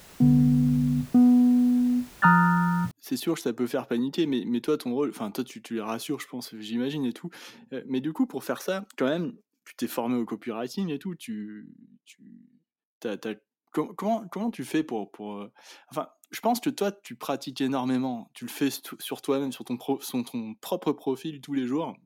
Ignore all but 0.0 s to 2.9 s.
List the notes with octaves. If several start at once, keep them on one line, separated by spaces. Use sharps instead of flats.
C2 D3 B3
B3
F3 A#5 D#6 F6 F#6 A6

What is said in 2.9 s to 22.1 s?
c'est sûr que ça peut faire paniquer, mais, mais toi, ton rôle, enfin, toi, tu, les rassures, je pense, j'imagine et tout. Euh, mais du coup, pour faire ça, quand même, tu t'es formé au copywriting et tout, tu, tu comment, comment tu fais pour, pour enfin, je pense que toi, tu pratiques énormément. Tu le fais sur toi-même, sur ton, ton propre profil tous les jours.